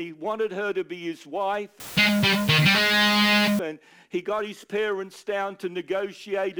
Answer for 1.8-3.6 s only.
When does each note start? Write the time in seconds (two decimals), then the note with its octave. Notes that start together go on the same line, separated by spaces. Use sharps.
1.98 G#3
2.23 G3
2.49 D#3
2.65 G3
2.74 G#3